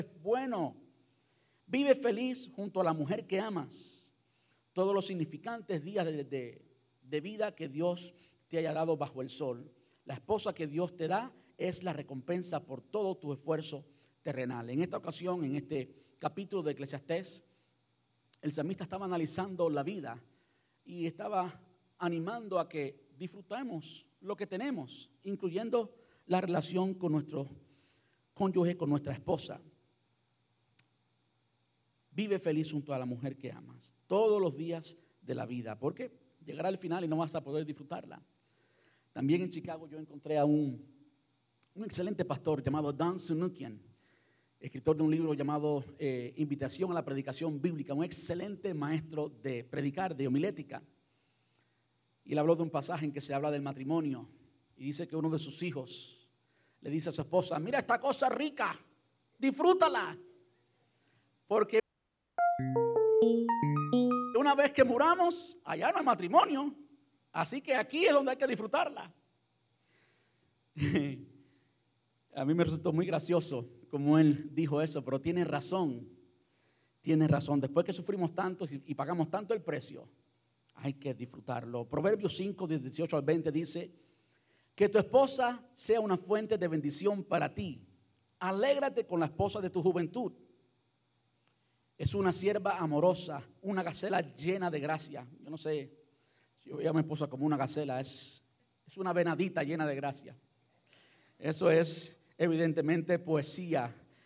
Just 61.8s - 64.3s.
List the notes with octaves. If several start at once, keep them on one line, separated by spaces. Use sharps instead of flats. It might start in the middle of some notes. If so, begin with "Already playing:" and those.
F5
C3
A#4
A4
A#3
A#5
D3
D#6
B3
D#6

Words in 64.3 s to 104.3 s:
una vez que muramos, allá no hay matrimonio. Así que aquí es donde hay que disfrutarla. a mí me resultó muy gracioso como él dijo eso, pero tiene razón. Tiene razón. Después que sufrimos tanto y pagamos tanto el precio, hay que disfrutarlo. Proverbios 5, 18 al 20 dice, que tu esposa sea una fuente de bendición para ti. Alégrate con la esposa de tu juventud. Es una sierva amorosa, una gacela llena de gracia. Yo no sé, yo veo a mi esposa como una gacela, es, es una venadita llena de gracia. Eso es evidentemente poesía